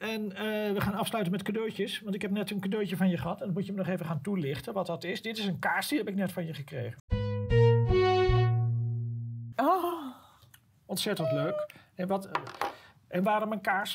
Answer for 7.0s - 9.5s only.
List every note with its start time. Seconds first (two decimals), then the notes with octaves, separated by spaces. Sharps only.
7.11 G#2 B4
7.50 A#2 A#4
7.89 G#2 F#4
8.28 A#2